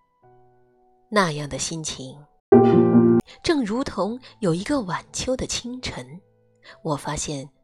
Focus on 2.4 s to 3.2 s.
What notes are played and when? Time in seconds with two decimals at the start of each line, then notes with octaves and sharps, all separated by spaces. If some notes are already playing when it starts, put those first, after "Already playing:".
2.52 A#2 G4
2.72 F3
2.93 A#2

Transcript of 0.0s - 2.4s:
那样的心情，